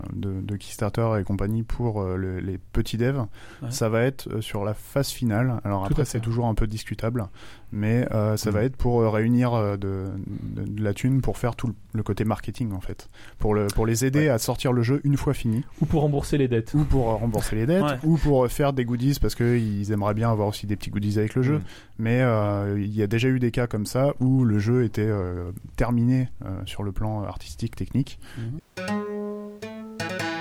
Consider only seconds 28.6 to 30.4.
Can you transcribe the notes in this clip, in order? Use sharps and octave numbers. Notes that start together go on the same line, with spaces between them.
F#3
G#3
A3
E3
F#3
E3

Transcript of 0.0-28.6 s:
de, de Kickstarter et compagnie pour euh, le- les petits devs, Ouais. ça va être euh, sur la phase finale. Alors Tout après, c'est toujours un peu discutable, mais euh, ça Mhm. va être pour euh, réunir euh, de, de, de la thune pour faire tout le, le côté marketing, en fait. Pour, le, pour les aider à sortir le jeu une fois fini, Ou pour rembourser les dettes. ou pour rembourser les dettes, Ouais. ou pour faire des goodies, parce qu'ils aimeraient bien avoir aussi des petits goodies avec le jeu. Mhm. Mais euh, il y a déjà eu des cas comme ça où le jeu était euh, terminé euh, sur le plan artistique, technique, Mhm.